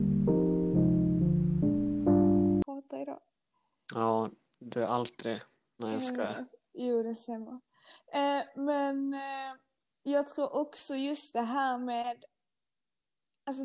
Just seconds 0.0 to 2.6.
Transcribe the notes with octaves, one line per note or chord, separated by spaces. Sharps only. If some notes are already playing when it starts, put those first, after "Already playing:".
Already playing: D#2 D3 G3 A#3
F3 C4 D#4 G4 A#4
D2 C3 F3 G#3 D#4
D2 D3 F3
A#2 G#3 D4
G#2 G3 D4 F4